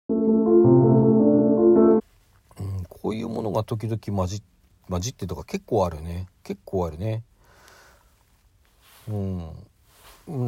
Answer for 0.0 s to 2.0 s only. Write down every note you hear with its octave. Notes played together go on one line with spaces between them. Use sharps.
A3
A3
F4
C3
A3
A3
D4
A3
F4
A3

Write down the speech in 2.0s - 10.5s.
うん、こういうものが時々混じ混じってとか結構あるね。結構あるね。うん。